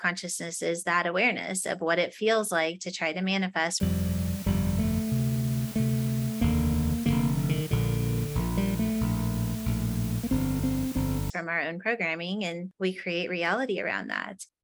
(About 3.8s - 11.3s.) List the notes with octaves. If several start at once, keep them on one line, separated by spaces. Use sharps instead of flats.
G1 F2 C3 G3
G1 F2 C3 G3
A3
D2 C3
D2 C3 A3
F1 D#2 D3 A#3
F1 D#2 D3 A#3
D#3
A#1 A#2 D3
A#1 A#2
G3
A3
A#1 A2
A#1 A2
A#3
G1 F2 D3 C4
C4
G1 F2 D3 C4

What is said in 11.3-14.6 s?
from our own programming. And we create reality around that.